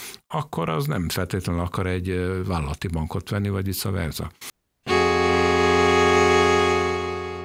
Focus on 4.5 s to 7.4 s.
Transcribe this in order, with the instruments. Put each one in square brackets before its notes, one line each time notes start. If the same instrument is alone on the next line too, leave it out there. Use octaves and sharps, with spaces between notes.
[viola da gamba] F2 F#4 G#4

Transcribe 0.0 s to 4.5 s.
akkor az nem feltétlenül akar egy vállalati bankot venni, vagy vice versa.